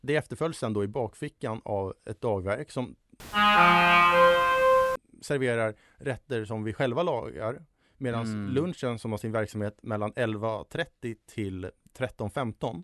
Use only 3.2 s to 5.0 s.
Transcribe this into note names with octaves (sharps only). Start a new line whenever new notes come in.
G#3
F3
C5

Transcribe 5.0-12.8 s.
serverar rätter som vi själva lagar. Medan Mm. lunchen som har sin verksamhet mellan 11.30 till 13.15.